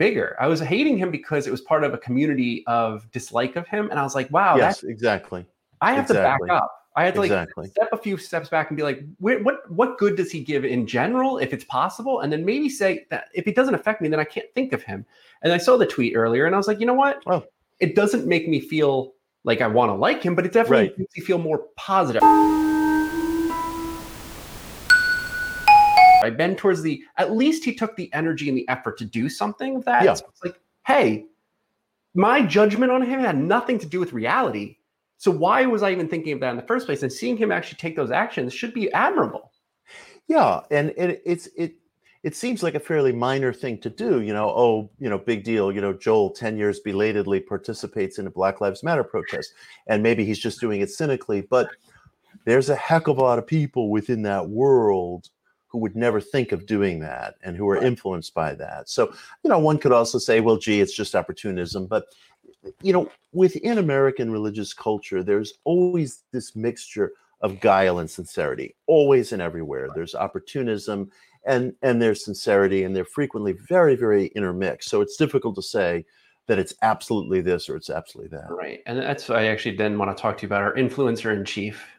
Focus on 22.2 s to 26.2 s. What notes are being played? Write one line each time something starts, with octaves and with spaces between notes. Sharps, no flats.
D#4 G#4 A5
E4
E4
F#6
G#5
F#5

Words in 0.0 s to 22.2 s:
bigger. I was hating him because it was part of a community of dislike of him. And I was like, wow, yes, exactly. I have exactly. to back up. I had to like exactly. step a few steps back and be like, what what good does he give in general, if it's possible? And then maybe say that if he doesn't affect me, then I can't think of him. And I saw the tweet earlier and I was like, you know what? Oh. It doesn't make me feel like I want to like him, but it definitely right. makes me feel more positive.